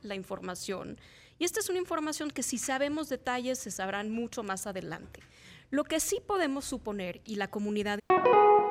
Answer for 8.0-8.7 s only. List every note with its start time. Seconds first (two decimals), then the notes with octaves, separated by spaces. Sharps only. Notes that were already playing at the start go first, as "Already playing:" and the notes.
8.10 F#4
8.18 F#5
8.25 B4
8.33 G#4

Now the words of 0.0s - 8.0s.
la información. Y esta es una información que si sabemos detalles se sabrán mucho más adelante. Lo que sí podemos suponer, y la comunidad